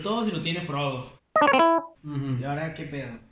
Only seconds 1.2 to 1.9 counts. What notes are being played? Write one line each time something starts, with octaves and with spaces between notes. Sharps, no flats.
D#5
D4
C#5
C4
E4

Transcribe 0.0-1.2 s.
todos y lo tiene Frodo.